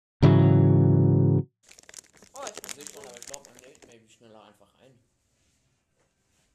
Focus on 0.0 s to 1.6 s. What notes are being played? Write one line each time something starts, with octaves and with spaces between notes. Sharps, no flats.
G#2 C#3 E3 F#3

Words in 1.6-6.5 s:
Oh, ich bin schon, aber ich glaube, man lädt maybe schneller einfach ein.